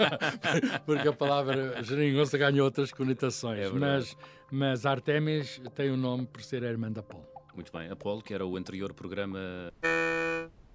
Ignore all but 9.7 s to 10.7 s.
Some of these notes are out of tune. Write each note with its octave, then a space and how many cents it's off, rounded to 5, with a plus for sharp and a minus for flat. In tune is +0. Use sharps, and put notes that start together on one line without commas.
E3 -5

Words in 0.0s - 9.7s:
porque a palavra geringonça ganha outras conotações. É mas, mas Artemis tem o um nome por ser a irmã da Apolo. Muito bem. Apolo, que era o anterior programa